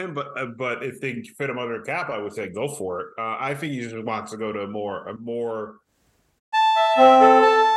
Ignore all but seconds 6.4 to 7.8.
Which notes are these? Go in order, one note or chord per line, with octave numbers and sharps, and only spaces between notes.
A5
E5
C4
A4
A5